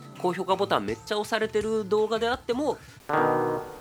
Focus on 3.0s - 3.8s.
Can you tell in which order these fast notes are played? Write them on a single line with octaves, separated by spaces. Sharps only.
D3 D#3 B2